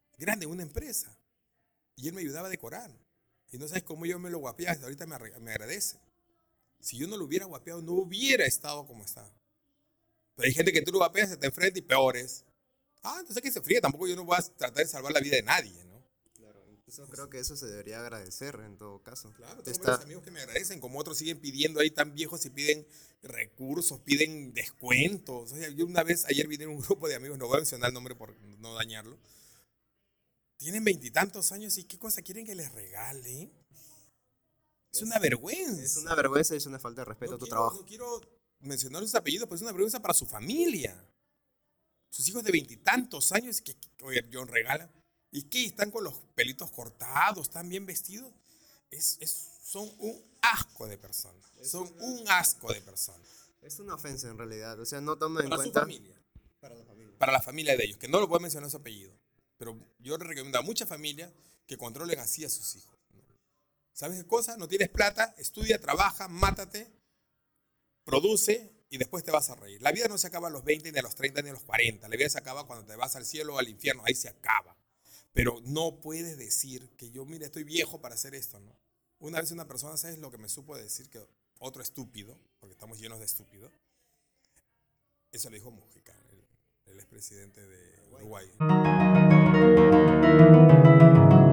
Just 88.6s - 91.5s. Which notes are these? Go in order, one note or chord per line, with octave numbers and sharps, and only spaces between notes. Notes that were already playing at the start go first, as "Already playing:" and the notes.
Already playing: D#3 D#6
F#3 A#5
D#2 G#5
D#2 D#5
D#3 D#5
D#2 C#5
D#3
A#4
A#3
D#2
D#2
D#3
E4 A#4
E3
B3
C#3
E4
E3
G#2
F#3